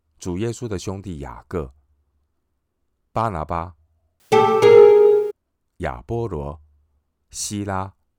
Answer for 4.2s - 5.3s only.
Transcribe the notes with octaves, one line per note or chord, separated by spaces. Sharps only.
G4 A4
G#4 A#4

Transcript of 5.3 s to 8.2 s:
亚波罗、希拉